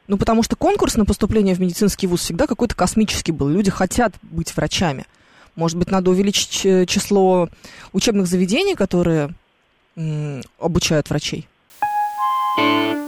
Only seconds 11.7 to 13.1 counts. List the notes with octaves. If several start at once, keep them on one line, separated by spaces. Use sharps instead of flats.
G#5
C6
D4 E4 A4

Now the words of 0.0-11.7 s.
Ну, потому что конкурс на поступление в медицинский вуз всегда какой-то космический был. Люди хотят быть врачами. Может быть, надо увеличить э, число учебных заведений, которые обучают врачей?